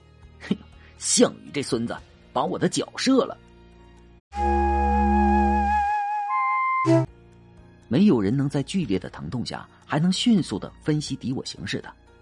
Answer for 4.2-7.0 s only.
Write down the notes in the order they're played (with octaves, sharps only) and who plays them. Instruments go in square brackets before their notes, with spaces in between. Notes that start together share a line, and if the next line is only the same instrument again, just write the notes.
[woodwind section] C#2 [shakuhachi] G#5
[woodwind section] C6
[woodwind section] C3 [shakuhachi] E4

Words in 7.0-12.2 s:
没有人能在剧烈的疼痛下还能迅速的分析敌我形势的，